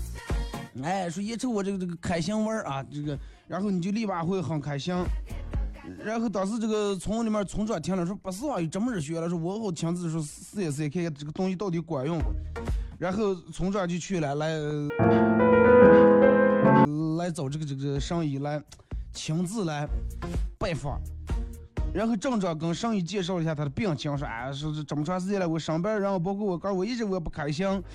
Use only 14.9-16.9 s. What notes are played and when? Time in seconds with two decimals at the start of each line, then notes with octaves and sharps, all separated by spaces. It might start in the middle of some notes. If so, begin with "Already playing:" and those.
Already playing: A#4
14.99 A2 F3 A#3
15.39 B4
15.53 A#4
15.64 B3 B4
15.80 E3 G#3 C4
16.22 C4 C5
16.62 C#3 F#3 A3 C4